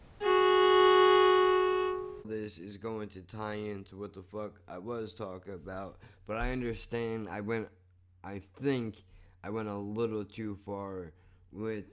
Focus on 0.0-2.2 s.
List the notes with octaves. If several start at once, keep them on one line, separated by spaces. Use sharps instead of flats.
F#4 G#4